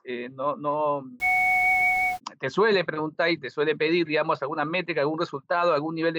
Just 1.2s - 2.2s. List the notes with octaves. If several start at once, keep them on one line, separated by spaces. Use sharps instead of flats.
F#5 C#7